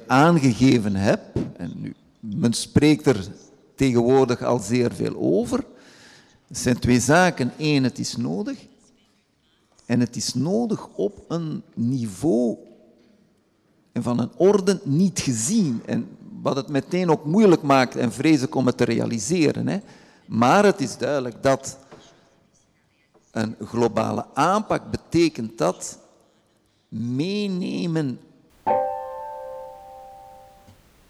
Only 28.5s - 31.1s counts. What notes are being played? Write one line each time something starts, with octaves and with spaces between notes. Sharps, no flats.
C5 D5 G5 A5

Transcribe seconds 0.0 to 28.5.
aangegeven heb, en nu, men spreekt er tegenwoordig al zeer veel over, het zijn twee zaken. Eén, het is nodig. En het is nodig op een niveau en van een orde niet gezien. En wat het meteen ook moeilijk maakt en vrees ik om het te realiseren. Hè. Maar het is duidelijk dat een globale aanpak betekent dat meenemen